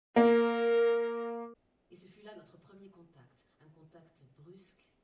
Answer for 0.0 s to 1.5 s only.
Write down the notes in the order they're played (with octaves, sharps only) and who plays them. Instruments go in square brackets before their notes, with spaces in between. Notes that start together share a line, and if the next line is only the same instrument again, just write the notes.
[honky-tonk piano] A#3 [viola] A#4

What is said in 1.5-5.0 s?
et ce fut là notre premier contact, un contact brusque